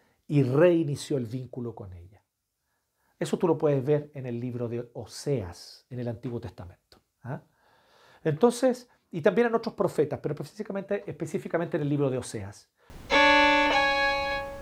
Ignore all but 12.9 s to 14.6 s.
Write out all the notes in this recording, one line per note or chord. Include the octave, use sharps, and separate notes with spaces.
D4 C#5
C#5 G#5